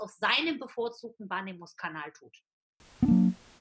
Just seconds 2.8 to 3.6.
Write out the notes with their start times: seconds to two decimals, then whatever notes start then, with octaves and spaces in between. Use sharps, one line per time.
3.03 B3
3.05 D4
3.08 A#3
3.11 F#3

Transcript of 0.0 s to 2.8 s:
aus seinem bevorzugten Wahrnehmungskanal tut.